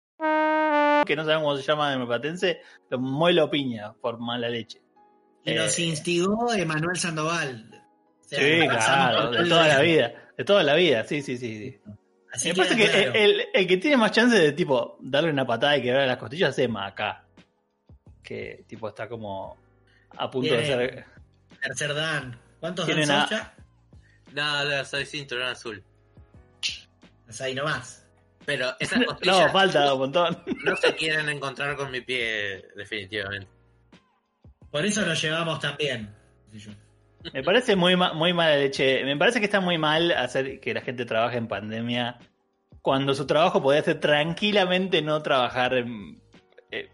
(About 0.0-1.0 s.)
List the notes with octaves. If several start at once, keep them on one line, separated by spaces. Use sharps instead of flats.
D#4
D4